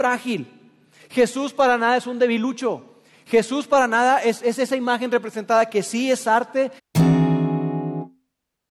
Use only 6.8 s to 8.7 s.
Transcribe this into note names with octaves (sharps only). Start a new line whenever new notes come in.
D#3 E3 C4 D4 F#4 G#4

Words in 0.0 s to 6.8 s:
frágil. Jesús para nada es un debilucho. Jesús para nada es, esa imagen representada que sí es arte,